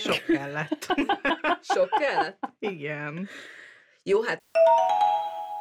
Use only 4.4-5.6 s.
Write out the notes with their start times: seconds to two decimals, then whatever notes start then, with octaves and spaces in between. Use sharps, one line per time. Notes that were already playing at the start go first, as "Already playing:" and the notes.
4.55 E5
4.67 A#5
4.78 F#5
4.89 G#5
5.01 G#5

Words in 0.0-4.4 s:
Igen? sok kellett. Sok kellett? Igen. Jó, hát